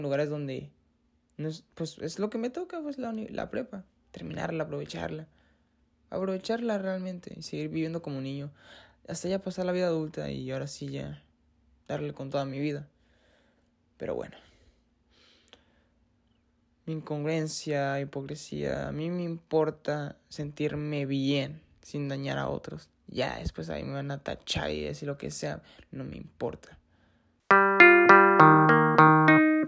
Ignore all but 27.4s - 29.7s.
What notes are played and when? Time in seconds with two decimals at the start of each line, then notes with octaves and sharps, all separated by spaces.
27.51 G3
27.80 F4
28.09 G3
28.40 D#3
28.69 A#3
28.98 D#3
29.28 D#4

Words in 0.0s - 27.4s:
lugares donde, pues es lo que me toca, pues la, la prepa, terminarla, aprovecharla, aprovecharla realmente y seguir viviendo como un niño, hasta ya pasar la vida adulta y ahora sí ya darle con toda mi vida. Pero bueno incongruencia, hipocresía. A mí me importa sentirme bien sin dañar a otros. Ya después ahí me van a tachar y decir lo que sea. No me importa.